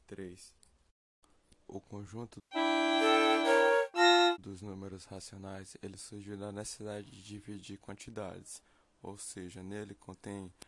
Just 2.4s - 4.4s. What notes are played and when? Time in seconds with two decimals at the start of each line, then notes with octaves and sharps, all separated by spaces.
2.55 D4 E4 G5
3.01 A4
3.46 A#4 C#5
3.97 F4 A5 E6 A#6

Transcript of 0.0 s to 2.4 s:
3. O conjunto